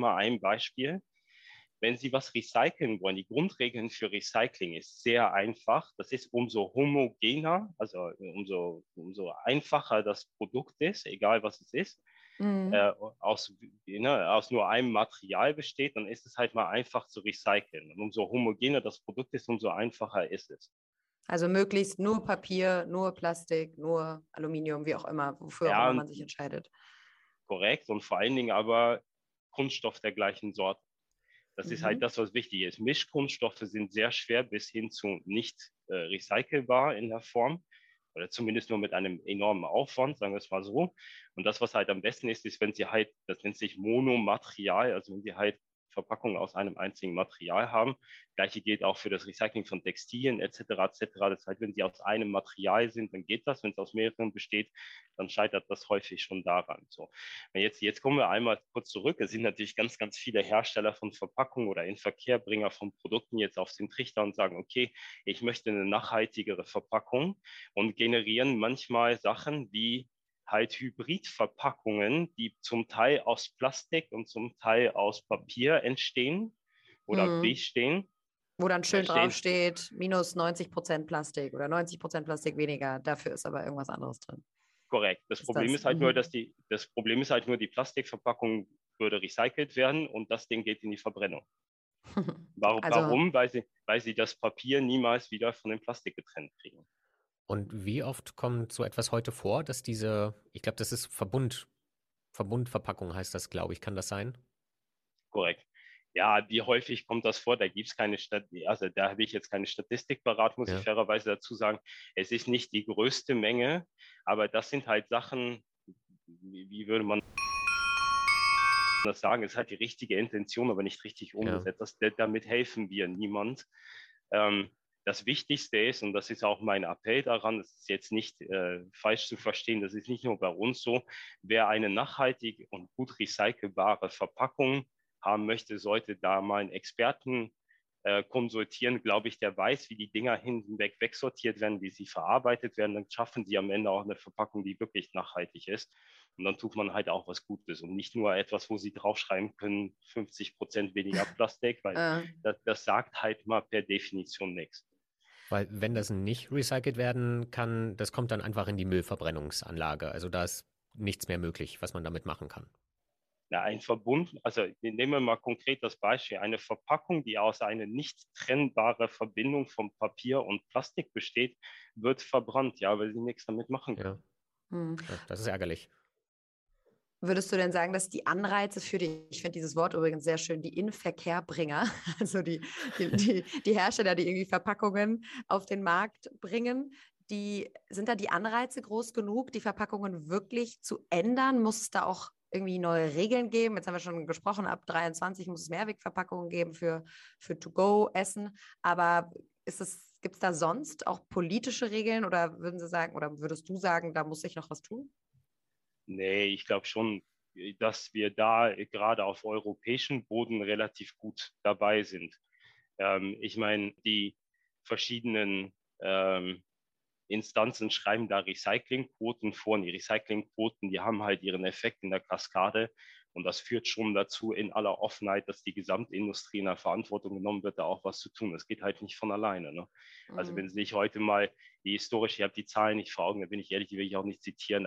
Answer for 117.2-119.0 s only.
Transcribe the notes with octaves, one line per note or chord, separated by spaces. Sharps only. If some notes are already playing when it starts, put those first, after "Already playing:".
C#6 D#7
F6 D#7
C#6 D#7
D6 C#7
G6
C#7
D6